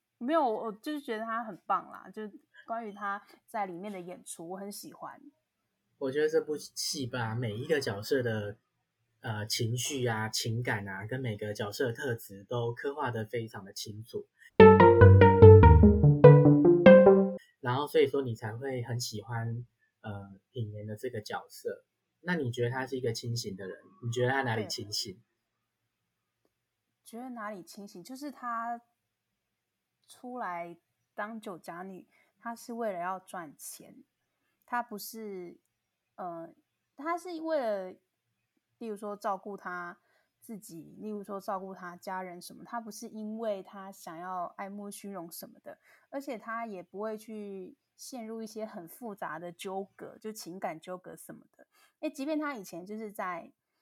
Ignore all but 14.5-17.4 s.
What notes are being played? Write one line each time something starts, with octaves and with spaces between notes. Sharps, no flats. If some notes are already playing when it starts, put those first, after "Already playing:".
G2 A4
F3 A#4
G2 B4
G2 A#4
G2 A4
D#2 A#4
G#3
D3
D3 B4
D3
F3
G3 C5
G3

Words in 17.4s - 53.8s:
然后所以说你才会很喜欢呃品言的这个角色。那你觉得他是一个清醒的人？你觉得他哪里清醒？觉得哪里清醒？就是他出来当酒家女，他是为了要赚钱，他不是呃，他是为了，例如说照顾他。自己，例如说照顾他家人什么，他不是因为他想要爱慕虚荣什么的，而且他也不会去陷入一些很复杂的纠葛，就情感纠葛什么的。诶，即便他以前就是在